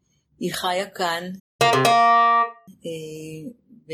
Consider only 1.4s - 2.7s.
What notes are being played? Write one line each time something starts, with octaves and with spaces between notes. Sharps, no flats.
A#3
C3
A#3